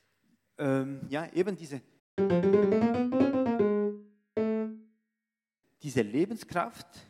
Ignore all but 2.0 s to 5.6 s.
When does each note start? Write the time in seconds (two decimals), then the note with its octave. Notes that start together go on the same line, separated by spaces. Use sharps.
2.18 G3
2.30 F3
2.43 G3
2.53 G#3
2.62 G3
2.72 A3
2.81 A#3
2.94 B3
3.12 C4
3.20 C#4
3.33 C4
3.46 A#3
3.59 G#3
4.37 A3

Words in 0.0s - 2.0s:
ähm, ja, eben diese